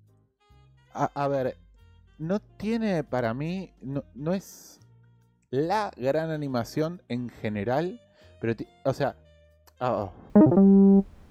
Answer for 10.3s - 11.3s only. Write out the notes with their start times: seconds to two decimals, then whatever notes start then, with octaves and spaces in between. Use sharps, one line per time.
10.35 G#3
10.41 D#4
10.46 C3
10.51 F3
10.57 G3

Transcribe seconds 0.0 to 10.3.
A, ver, no tiene para mí. No, no es la gran animación en general, pero. O sea. ah,